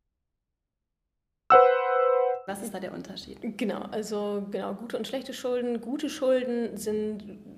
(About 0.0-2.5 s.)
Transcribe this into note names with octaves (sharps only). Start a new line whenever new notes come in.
B4 C5 F#5 E6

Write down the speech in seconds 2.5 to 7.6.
Was ist da der Unterschied? Genau, also genau, gute und schlechte Schulden. Gute Schulden sind,